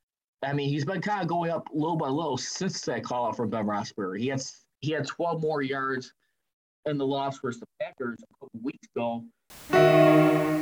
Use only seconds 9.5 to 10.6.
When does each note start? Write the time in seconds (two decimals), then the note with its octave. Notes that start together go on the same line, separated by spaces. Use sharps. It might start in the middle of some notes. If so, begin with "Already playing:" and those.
9.73 D#3 F#4 E5